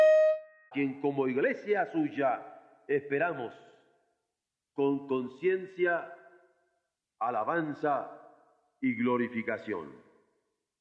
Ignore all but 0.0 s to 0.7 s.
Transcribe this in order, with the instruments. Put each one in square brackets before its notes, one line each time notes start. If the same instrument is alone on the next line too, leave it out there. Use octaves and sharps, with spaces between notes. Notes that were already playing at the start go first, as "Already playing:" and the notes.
Already playing: [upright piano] D#5